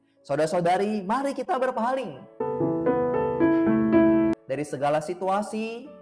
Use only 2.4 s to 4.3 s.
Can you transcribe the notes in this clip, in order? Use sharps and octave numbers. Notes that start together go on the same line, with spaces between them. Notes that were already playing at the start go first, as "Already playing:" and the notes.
Already playing: B3 A4
E3
B3
A4
E4
A3
E4